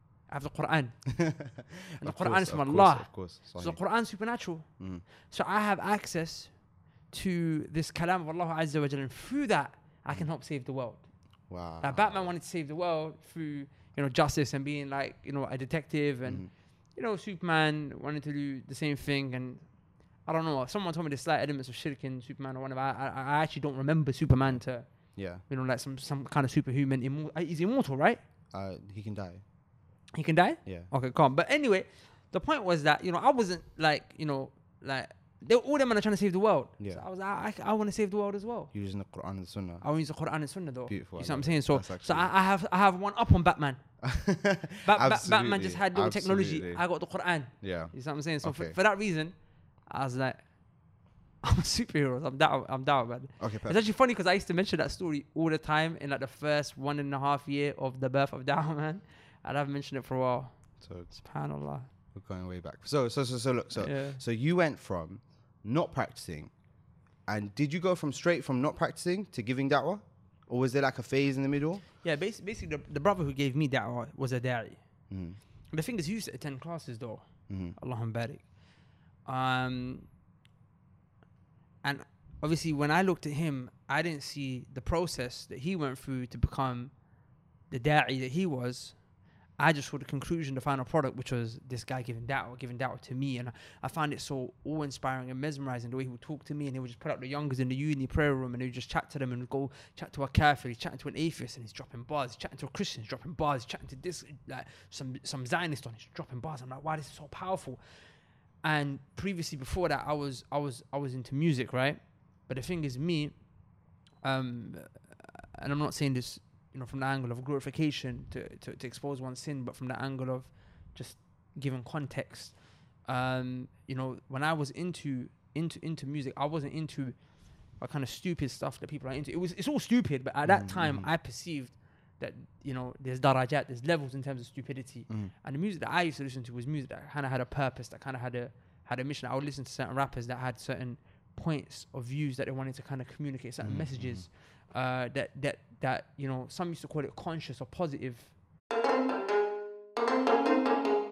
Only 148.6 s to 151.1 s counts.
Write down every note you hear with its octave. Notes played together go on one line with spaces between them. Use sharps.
A#3
C#4
C4
G3
G#3
A#3
C4
A#3 C#4
C4 D#4
A#3 C#4
G#3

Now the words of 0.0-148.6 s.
I have the Quran. And the Quran course, is from of course, Allah. Of course. So the Quran is supernatural. Mm. So I have access to this kalam of Allah Azza wa Jalla. And through that, I can help save the world. Wow. Like Batman wanted to save the world through, you know, justice and being like, you know, a detective and Mhm. You know, Superman wanted to do the same thing, and I don't know. Someone told me the slight elements of shirk in Superman or whatever. I, I, I actually don't remember Superman to, Yeah. you know, like some some kind of superhuman. Immor- uh, he's immortal, right? Uh, he can die. He can die. Yeah. Okay, calm. But anyway, the point was that you know I wasn't like you know like they all them are trying to save the world. Yeah. So I was like, I, I want to save the world as well. Using the Quran and the Sunnah. I want to use the Quran and Sunnah though. Beautiful, You see what I'm saying? So, so I, I have I have one up on Batman. Ba- Ba- Batman just had little technology. I got the Quran. yeah. You see what I'm saying? So Okay. for, for that reason, I was like, I'm a superhero. I'm down. I'm Dawah Man. Okay. It's actually funny because I used to mention that story all the time in like the first one and a half year of the birth of Dawah Man. And I've mentioned it for a while. So Subhanallah. we're going way back. So so so so look. So Yeah. so you went from not practicing, and did you go from straight from not practicing to giving da'wah, or was there like a phase in the middle? Yeah, basically, basically the, the brother who gave me da'wah was a da'i. Mm. The thing is, he used to attend classes though. Mhm. Allahumma barik. Um, and obviously, when I looked at him, I didn't see the process that he went through to become the da'i that he was. I just saw the conclusion, the final product, which was this guy giving da'wah, giving da'wah to me. And I, I found it so awe-inspiring and mesmerizing the way he would talk to me. And he would just put out the youngers in the uni prayer room and he would just chat to them and go chat to a kafir, he's chatting to an atheist and he's dropping bars. He's chatting to a Christian, he's dropping bars. He's chatting to this, like some, some Zionist on, he's dropping bars. I'm like, wow, this is so powerful. And previously, before that, I was, I was, I was into music, right? But the thing is, me, um, and I'm not saying this, you know, from the angle of glorification to, to, to expose one's sin, but from the angle of just giving context. Um, you know, when I was into into into music, I wasn't into a kind of stupid stuff that people are into. It was it's all stupid, but at that Mhm, time, mhm. I perceived that you know there's darajat, there's levels in terms of stupidity. Mm. And the music that I used to listen to was music that kind of had a purpose, that kind of had a had a mission. I would listen to certain rappers that had certain points of views that they wanted to kind of communicate, certain Mhm, messages. Uh, that that that you know, some used to call it conscious or positive